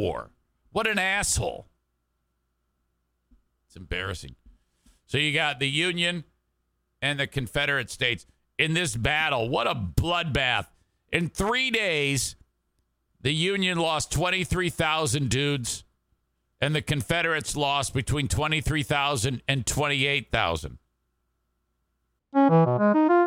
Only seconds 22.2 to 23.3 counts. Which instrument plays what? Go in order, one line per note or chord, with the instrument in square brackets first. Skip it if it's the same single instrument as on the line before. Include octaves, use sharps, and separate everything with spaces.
[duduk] C#4
E3
B2
G#3
D#4
F4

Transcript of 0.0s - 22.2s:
War. What an asshole. It's embarrassing. So you got the Union and the Confederate States in this battle. What a bloodbath. In three days, the Union lost 23,000 dudes, and the Confederates lost between 23,000 and 28,000.